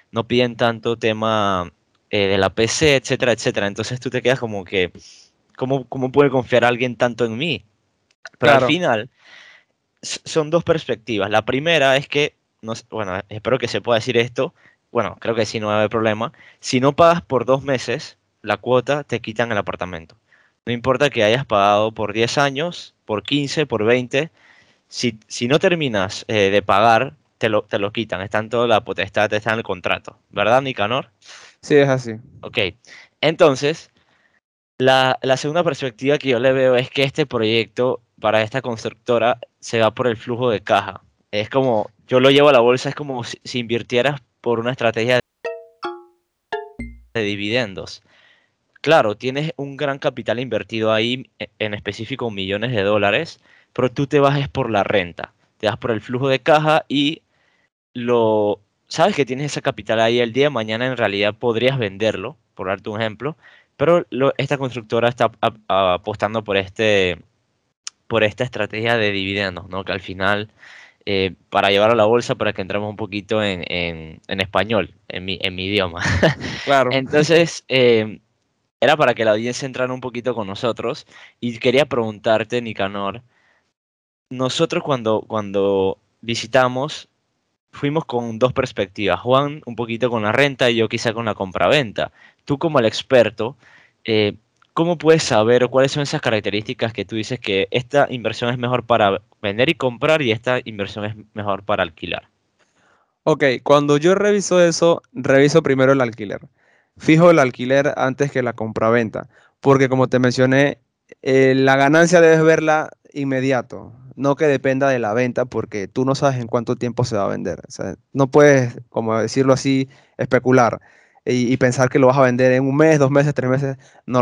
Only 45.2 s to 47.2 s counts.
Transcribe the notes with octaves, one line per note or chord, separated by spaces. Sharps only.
A#4 E5
F4 G#5 C#6 D6 E6
G#4 A4 F5 A5
A#1 C7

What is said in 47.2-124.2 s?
de dividendos. Claro, tienes un gran capital invertido ahí, e, en específico millones de dólares, pero tú te vas por la renta, te vas por el flujo de caja y lo sabes que tienes ese capital ahí el día de mañana en realidad podrías venderlo, por darte un ejemplo, pero esta constructora está apostando por este por esta estrategia de dividendos, ¿no? Que al final, eh, para llevar a la bolsa, para que entremos un poquito en, español, en mi, en mi idioma. Claro. Entonces, eh, era para que la audiencia entrara un poquito con nosotros. Y quería preguntarte, Nicanor, nosotros cuando, cuando visitamos, fuimos con dos perspectivas. Juan un poquito con la renta y yo quizá con la compraventa. Tú como el experto, eh, ¿cómo puedes saber o cuáles son esas características que tú dices que esta inversión es mejor para vender y comprar y esta inversión es mejor para alquilar? Ok, cuando yo reviso eso, reviso primero el alquiler. Fijo el alquiler antes que la compraventa, porque como te mencioné, eh, la ganancia debes verla inmediato no que dependa de la venta, porque tú no sabes en cuánto tiempo se va a vender. no puedes, como decirlo así, especular y, pensar que lo vas a vender en un mes, dos meses, tres meses, no